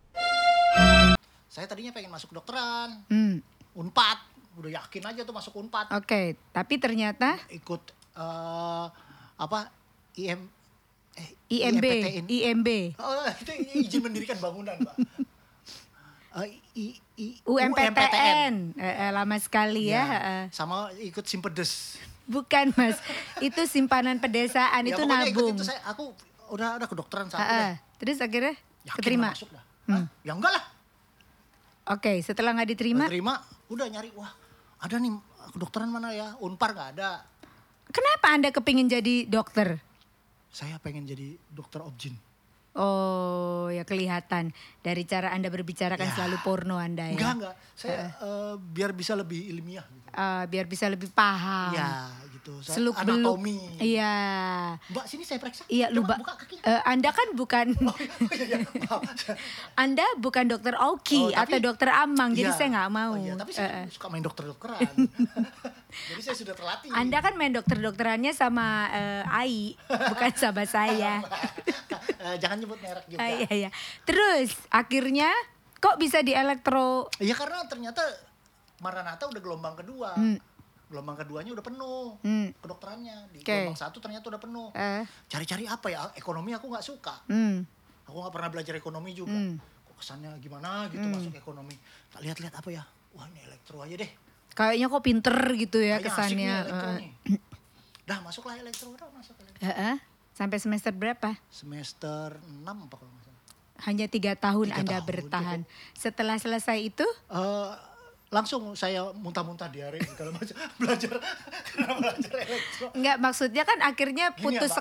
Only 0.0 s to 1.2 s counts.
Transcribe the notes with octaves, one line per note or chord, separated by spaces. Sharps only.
F5
C2 F#3 E5 D6 E6 G6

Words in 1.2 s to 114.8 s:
Saya tadinya pengen masuk kedokteran. Hmm, Unpad, udah yakin aja tuh masuk Unpad. Oke, tapi ternyata Ikut eh, apa? IM eh, IMB, IMPTN. IMB, Oh, itu izin mendirikan bangunan, Mbak. Eh, I, I, UMPTN, Eh, eh, lama sekali ya. Ya, eh. sama ikut simpedes. Bukan Mas, itu simpanan pedesaan, Ya, itu ikut nabung. itu saya, aku udah ada kedokteran satu Heeh. deh. Terus akhirnya Yakin keterima. masuk dah. Hah? Ya enggak lah. Oke, setelah nggak diterima, Nggak terima, udah nyari, wah ada nih kedokteran mana ya? Unpar nggak ada. kenapa Anda kepingin jadi dokter? Saya pengen jadi dokter objin. Oh, ya kelihatan dari cara Anda berbicara kan Ya. selalu porno Anda ya. Enggak, enggak. Saya eh, biar bisa lebih ilmiah gitu. Eh, biar bisa lebih paham. Ya, gitu. Saya Seluk beluk. anatomi. Iya. Mbak sini saya periksa. Iya, lu Coba Mbak. buka kaki. Eh, anda kan bukan Oh iya, iya, maaf. Anda bukan dokter Oki Oh, tapi- atau dokter Amang, jadi Iya. saya nggak mau. Oh, iya, tapi saya eh. suka main dokter-dokteran. jadi saya sudah terlatih. Anda kan main dokter-dokterannya sama eh, Ai, bukan sama saya. Eh, Jangan nyebut merek juga. Ah, iya, iya. Terus akhirnya kok bisa di elektro? Iya karena ternyata Maranatha udah gelombang kedua. Hmm. Gelombang keduanya udah penuh. Hmm. Kedokterannya di Oke. gelombang satu ternyata udah penuh. Eh, Cari-cari apa ya? Ekonomi aku nggak suka. hmm, Aku nggak pernah belajar ekonomi juga. Hmm. Kok kesannya gimana gitu masuk ekonomi. Tak lihat-lihat apa ya? Wah ini elektro aja deh. kayaknya kok pinter gitu ya Kayaknya kesannya. nih. Dah masuklah elektro, udah masuk elektro. eh, eh. Sampai semester berapa? Semester 6 apa kalau nggak salah. Hanya tiga tahun Tiga Anda tahun, bertahan. Setelah selesai itu, Eh, langsung saya muntah-muntah diare segala macam belajar karena belajar elektro. Enggak maksudnya kan akhirnya Gini ya, putus Mbak.